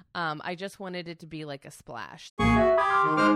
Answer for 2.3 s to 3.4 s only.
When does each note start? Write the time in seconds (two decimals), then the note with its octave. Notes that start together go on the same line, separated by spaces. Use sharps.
2.39 A1 A#3 G#4 C#6
2.56 F#4 E5
2.78 G4 B5 D#6 G#6
2.90 C6 D6 F6
3.04 D#3
3.17 G#3 D#4 C5 D6 F6